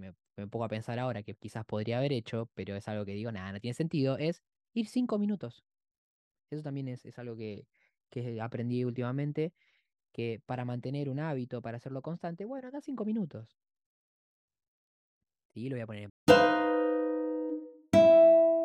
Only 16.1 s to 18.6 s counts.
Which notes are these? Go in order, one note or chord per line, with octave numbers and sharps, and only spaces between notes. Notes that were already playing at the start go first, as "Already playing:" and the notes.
D#4 B4 C5 F5
E4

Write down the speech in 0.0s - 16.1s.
me, pongo a pensar ahora que quizás podría haber hecho, pero es algo que digo, nada, no tiene sentido, es ir cinco minutos. Eso también es, es algo que, que aprendí últimamente, que para mantener un hábito, para hacerlo constante, bueno, da cinco minutos. Sí, lo voy a poner en